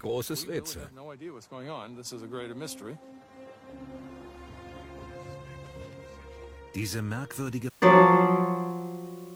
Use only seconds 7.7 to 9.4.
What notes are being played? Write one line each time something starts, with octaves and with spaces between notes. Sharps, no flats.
F3 F#3 C5 D5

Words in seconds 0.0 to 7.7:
großes Rätsel. Diese merkwürdige